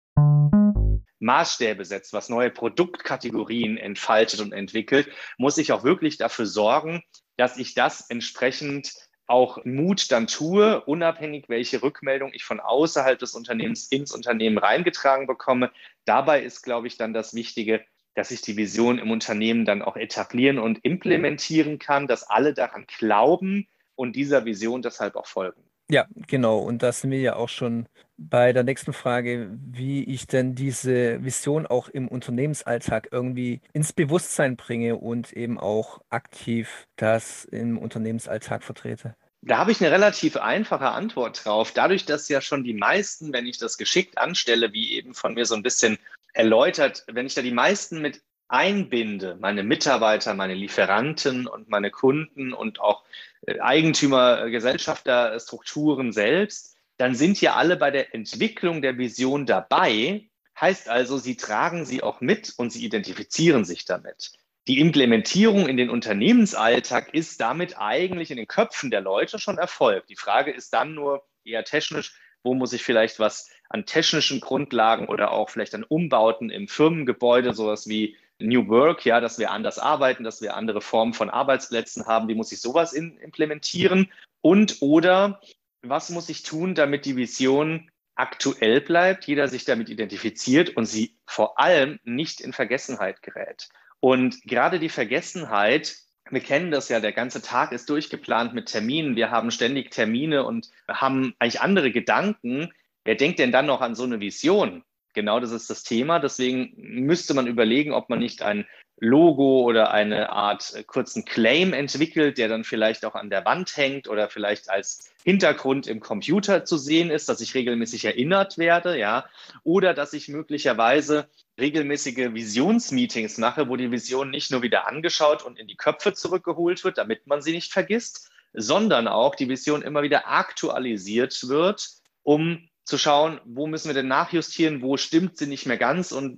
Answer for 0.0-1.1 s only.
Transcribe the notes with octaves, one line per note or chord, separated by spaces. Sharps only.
D3
G#3
G#1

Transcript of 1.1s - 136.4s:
Maßstäbe setzt, was neue Produktkategorien entfaltet und entwickelt, muss ich auch wirklich dafür sorgen, dass ich das entsprechend auch Mut dann tue, unabhängig, welche Rückmeldung ich von außerhalb des Unternehmens ins Unternehmen reingetragen bekomme. Dabei ist, glaube ich, dann das Wichtige, dass ich die Vision im Unternehmen dann auch etablieren und implementieren kann, dass alle daran glauben und dieser Vision deshalb auch folgen. Ja, genau. Und da sind wir ja auch schon bei der nächsten Frage, wie ich denn diese Vision auch im Unternehmensalltag irgendwie ins Bewusstsein bringe und eben auch aktiv das im Unternehmensalltag vertrete. Da habe ich eine relativ einfache Antwort drauf. Dadurch, dass ja schon die meisten, wenn ich das geschickt anstelle, wie eben von mir so ein bisschen erläutert, wenn ich da die meisten mit einbinde, meine Mitarbeiter, meine Lieferanten und meine Kunden und auch äh, Eigentümer, Gesellschafter, Strukturen selbst, dann sind ja alle bei der Entwicklung der Vision dabei. Heißt also, sie tragen sie auch mit und sie identifizieren sich damit. Die Implementierung in den Unternehmensalltag ist damit eigentlich in den Köpfen der Leute schon erfolgt. Die Frage ist dann nur eher technisch, wo muss ich vielleicht was an technischen Grundlagen oder auch vielleicht an Umbauten im Firmengebäude, sowas wie New Work, ja, dass wir anders arbeiten, dass wir andere Formen von Arbeitsplätzen haben, wie muss ich sowas in, implementieren? Und oder was muss ich tun, damit die Vision aktuell bleibt, jeder sich damit identifiziert und sie vor allem nicht in Vergessenheit gerät. Und gerade die Vergessenheit, wir kennen das ja, der ganze Tag ist durchgeplant mit Terminen, wir haben ständig Termine und haben eigentlich andere Gedanken, Wer denkt denn dann noch an so eine Vision? Genau das ist das Thema. Deswegen müsste man überlegen, ob man nicht ein Logo oder eine Art äh, kurzen Claim entwickelt, der dann vielleicht auch an der Wand hängt oder vielleicht als Hintergrund im Computer zu sehen ist, dass ich regelmäßig erinnert werde, ja, oder dass ich möglicherweise regelmäßige Visionsmeetings mache, wo die Vision nicht nur wieder angeschaut und in die Köpfe zurückgeholt wird, damit man sie nicht vergisst, sondern auch die Vision immer wieder aktualisiert wird, um zu schauen, wo müssen wir denn nachjustieren, wo stimmt sie nicht mehr ganz und